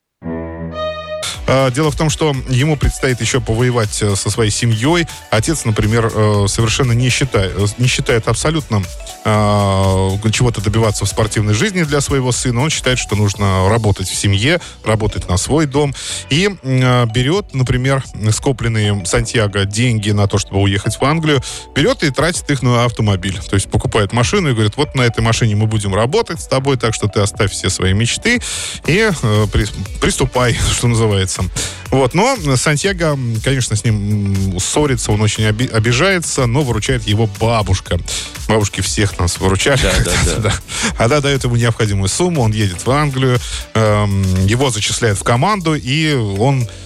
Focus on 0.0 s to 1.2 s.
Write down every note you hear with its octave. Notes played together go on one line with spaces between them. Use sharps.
E2
D#5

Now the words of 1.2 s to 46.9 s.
Э, дело в том, что ему предстоит еще повоевать э, со своей семьей. Отец, например, совершенно не считает, не считает абсолютно чего-то добиваться в спортивной жизни для своего сына. Он считает, что нужно работать в семье, работать на свой дом. И э, берет, например, скопленные Сантьяго деньги на то, чтобы уехать в Англию, берет и тратит их на автомобиль. То есть покупает машину и говорит, вот на этой машине мы будем работать с тобой, так что ты оставь все свои мечты и э, при, приступай, что называется. Вот, но Сантьяго, конечно, с ним ссорится, он очень оби- обижается, но выручает его бабушка. Бабушки всех нас выручали. Да, да, да. Она дает ему необходимую сумму, он едет в Англию, эм, его зачисляют в команду, и он